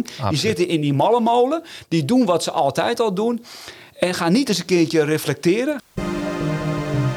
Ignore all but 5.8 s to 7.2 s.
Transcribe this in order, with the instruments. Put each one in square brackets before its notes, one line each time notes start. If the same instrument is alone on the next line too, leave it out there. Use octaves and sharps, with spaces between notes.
[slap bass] F3 [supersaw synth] G3 D4 F4 C5 D#5
[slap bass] F3
D#3
D#3
D3
C3